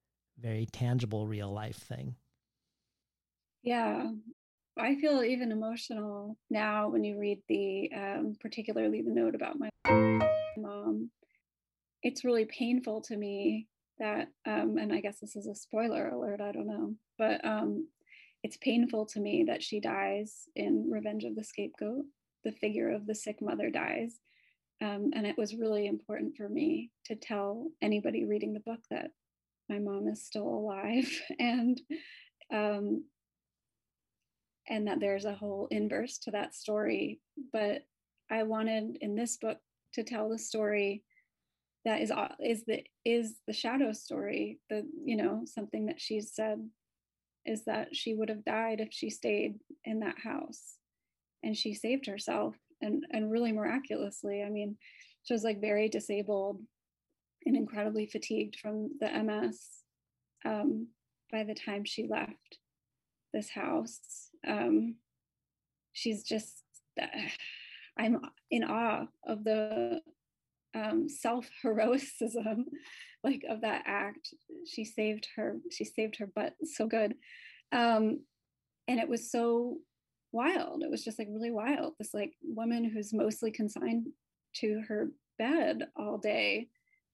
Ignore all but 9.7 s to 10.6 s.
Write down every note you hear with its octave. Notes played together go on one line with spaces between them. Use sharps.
A2 C5 A#5 C#7
D#5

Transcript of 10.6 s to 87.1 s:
mom. It's really painful to me that, um, and I guess this is a spoiler alert, I don't know, but um, it's painful to me that she dies in Revenge of the Scapegoat. The figure of the sick mother dies. Um, and it was really important for me to tell anybody reading the book that my mom is still alive and um, and that there's a whole inverse to that story. But I wanted in this book to tell the story that is is the is the shadow story, the you know something that she's said is that she would have died if she stayed in that house and she saved herself and and really miraculously i mean she was like very disabled and incredibly fatigued from the ms um, by the time she left this house. Um, she's just i'm in awe of the um, self heroicism like of that act. She saved her she saved her butt. So good. Um, and it was so wild. It was just like really wild. This like woman who's mostly consigned to her bed all day